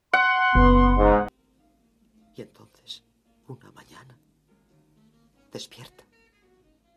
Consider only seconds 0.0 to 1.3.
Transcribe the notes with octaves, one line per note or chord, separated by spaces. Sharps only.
F#5 C6
F#1 B3
G#2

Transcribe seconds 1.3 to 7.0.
Y entonces, una mañana, despierta.